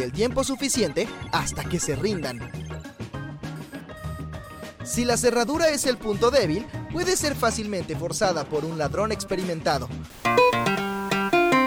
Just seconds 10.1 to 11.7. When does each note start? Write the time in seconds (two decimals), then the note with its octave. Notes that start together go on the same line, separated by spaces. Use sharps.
10.25 A#2
10.37 B4
10.53 A#2
10.66 G3
10.77 G3
11.11 G3
11.33 F4
11.52 C4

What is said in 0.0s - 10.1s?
el tiempo suficiente hasta que se rindan. Si la cerradura es el punto débil, puede ser fácilmente forzada por un ladrón experimentado.